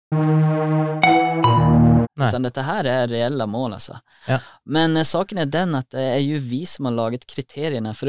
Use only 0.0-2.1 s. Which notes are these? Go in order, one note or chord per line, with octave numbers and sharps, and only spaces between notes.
D#3
E3 F#5
A#2 B5
D#2